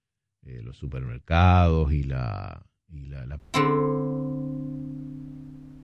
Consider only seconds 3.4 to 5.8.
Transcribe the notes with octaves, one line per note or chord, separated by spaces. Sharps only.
D3 C4 E4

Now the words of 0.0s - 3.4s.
eh, los supermercados y la, y la,